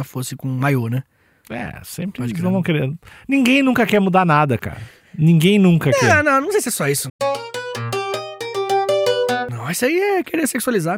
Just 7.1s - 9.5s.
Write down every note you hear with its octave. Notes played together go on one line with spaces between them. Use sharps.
C#4
A#4
B4
A#2
G4
D#5
A#4
G4
G4
D5
B4
B3